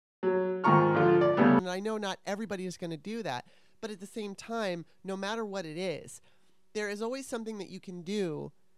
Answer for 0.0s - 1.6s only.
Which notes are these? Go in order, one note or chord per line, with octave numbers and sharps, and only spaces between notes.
F#3
G#2 D#3 F4 A#5 C#6 F6
D3 F3 F4
D5
C#3 G3 A3 B3